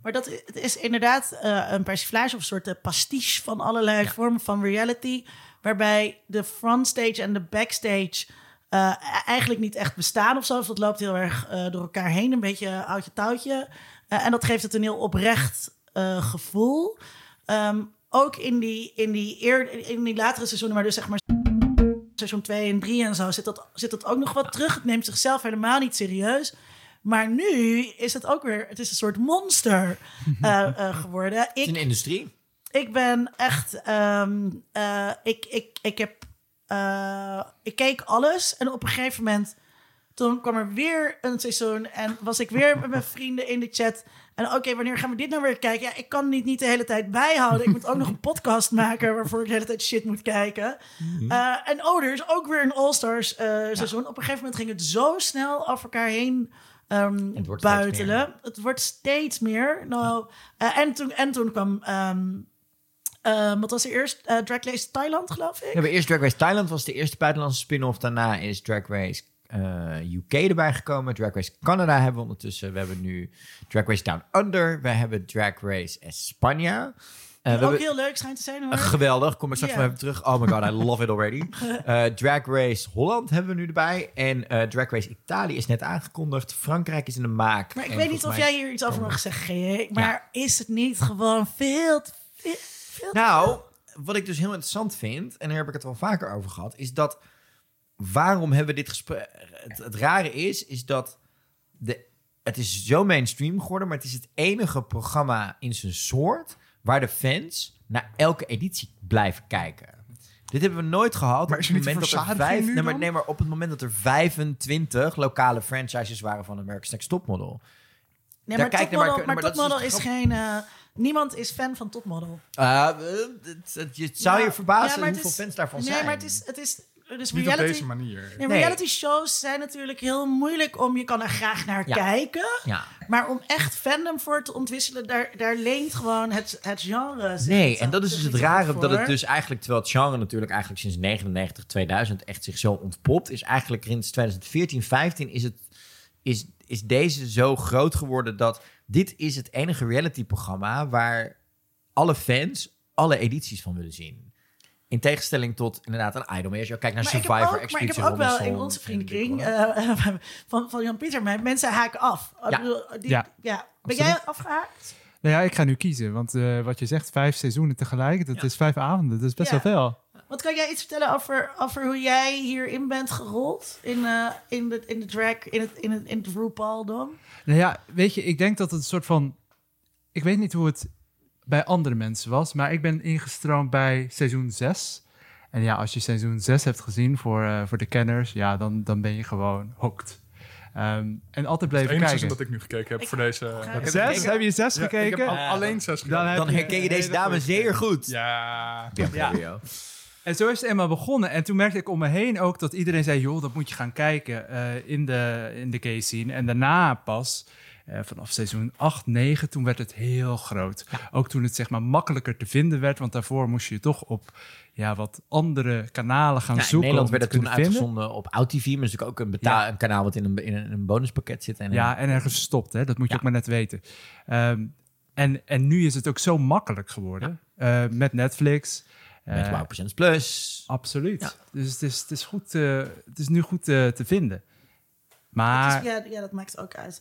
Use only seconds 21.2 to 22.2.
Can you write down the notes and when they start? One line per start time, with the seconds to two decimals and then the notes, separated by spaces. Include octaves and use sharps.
21.29 A#3
21.46 A3
21.61 C4
21.78 A#3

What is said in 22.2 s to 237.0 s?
seizoen 2 en 3 en zo, zit dat, zit dat ook nog wat terug. Het neemt zichzelf helemaal niet serieus. Maar nu is het ook weer, het is een soort monster geworden. Het is Ik, een industrie. ik ben echt. ehm, eh, ik, ik, ik heb. Eh, ik keek alles en op een gegeven moment. Toen kwam er weer een seizoen en was ik weer met mijn vrienden in de chat. En oké, wanneer gaan we dit nou weer kijken? Ja, ik kan niet, niet de hele tijd bijhouden. Ik moet ook nog een podcast maken waarvoor ik de hele tijd shit moet kijken. Eh, en oh, er is ook weer een All-Stars eh, seizoen. Op een gegeven moment ging het zo snel over elkaar heen ehm, Het wordt buitelen. Het wordt steeds meer. Nou, en, toen, en toen kwam... ehm, eh, wat was er eerst? Eh Drag Race Thailand, geloof ik? We hebben eerst Drag Race Thailand was de eerste buitenlandse spin-off. Daarna is Drag Race eh, UK erbij gekomen. Drag Race Canada hebben we ondertussen. We hebben nu Drag Race Down Under. We hebben Drag Race España. We ook hebben- heel leuk schijnt te zijn hoor. Uh, geweldig, kom ik straks nog even terug. Oh my god, I love it already. Uh, Drag Race Holland hebben we nu erbij. En uh, Drag Race Italië is net aangekondigd. Frankrijk is in de maak. maar ik En weet niet of mij- jij hier iets over mag zeggen. Maar is het niet gewoon veel te veel? Nou, wat ik dus heel interessant vind, en daar heb ik het wel vaker over gehad, is dat waarom hebben we dit gesprek? Het, het rare is, is dat de, het is zo mainstream geworden, maar het is het enige programma in zijn soort waar de fans naar elke editie blijven kijken. Dit hebben we nooit gehad. Maar op is het moment dat er nu nee, maar, nee, maar op het moment dat er 25 lokale franchises waren van America's Next Topmodel. Nee, Daar maar kijk je maar- topmodel, maar, maar dat is topmodel dus is, de geen... eh, niemand is fan van topmodel. Uh, het, het- het zou Ja, je verbazen ja, hoeveel is- fans daarvan nee, zijn. maar het is... Het is dus Niet op reality, deze manier. Nee, Nee. reality shows zijn natuurlijk heel moeilijk om... Je kan er graag naar Ja. kijken. Ja. Maar om echt fandom voor te ontwisselen... daar, daar leent gewoon het, het genre zich Nee, en dat is dus het rare, dat het dus eigenlijk, terwijl het genre natuurlijk eigenlijk sinds 99, 2000 echt zich zo ontpopt, is eigenlijk sinds 2014, 15 is het, is, is deze zo groot geworden dat dit is het enige reality-programma waar alle fans alle edities van willen zien. In tegenstelling tot inderdaad een Idol. Maar als je kijkt naar Maar ik, heb Survivor, ook, maar ik heb ook wel in onze en vriendenkring Brother. eh, van, van Jan-Pieter, maar mensen haken af. Ja. die- Ja. ja. Ben Absoluut. jij afgehaakt? Nou ja, ik ga nu kiezen. Want eh, wat je zegt, vijf seizoenen tegelijk, dat Ja. is vijf avonden. Dat is best Ja. wel veel. Wat kan jij iets vertellen over, over hoe jij hierin bent gerold? In, eh, in, de, in de drag, in het, in het, in het RuPaul-dom? Nou ja, weet je, ik denk dat het een soort van... Ik weet niet hoe het bij andere mensen was, maar ik ben ingestroomd bij seizoen 6. En ja, als je seizoen 6 hebt gezien voor, eh, voor de kenners, ja, dan, dan ben je gewoon hooked. Ehm, en altijd Het blijven enige kijken. seizoen dat ik nu gekeken heb Ik- voor deze... Ja, Heb je Zes? gekeken? Heb je zes ik heb gekeken? al- alleen zes dan gekeken. Dan je herken je deze dame zeer goed. Ja. Ja. En zo is het eenmaal begonnen. En toen merkte ik om me heen ook dat iedereen zei... joh, dat moet je gaan kijken eh, in, de, in de gay scene. En daarna pas, eh, vanaf seizoen 8, 9... toen werd het heel groot. Ook toen het zeg maar makkelijker te vinden werd. Want daarvoor moest je toch op ja, wat andere kanalen gaan Ja, in zoeken... Nederland werd het het toen vinden. uitgezonden op OutTV. Maar natuurlijk ook een, betaal, Ja. een kanaal wat in een, in een, bonuspakket zit. En Ja, en ergens gestopt, hè? dat moet je ook maar net weten. Ehm, en, en nu is het ook zo makkelijk geworden. eh, met Netflix. Met eh, Wow Percent Plus. Absoluut. Ja. Dus het is, het, is goed, eh, het is nu goed eh, te vinden. Maar is- ja, ja, dat maakt ook uit.